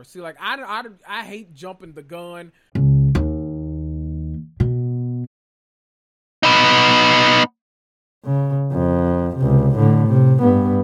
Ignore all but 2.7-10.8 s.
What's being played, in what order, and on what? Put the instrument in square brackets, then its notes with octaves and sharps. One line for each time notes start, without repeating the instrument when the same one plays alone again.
[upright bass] C#2
D#2
B2
[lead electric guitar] B3 D#4
[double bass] C#3
F2
C#2 C3
A2 D3
C3
G2 B3